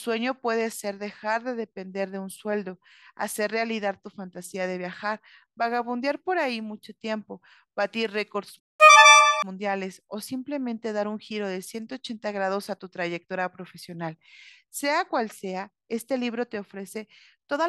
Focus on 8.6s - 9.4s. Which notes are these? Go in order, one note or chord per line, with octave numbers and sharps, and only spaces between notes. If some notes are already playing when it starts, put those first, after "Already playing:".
D#5
D6
A5
D6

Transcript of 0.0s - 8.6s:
sueño puede ser dejar de depender de un sueldo, hacer realidad tu fantasía de viajar, vagabundear por ahí mucho tiempo, batir récords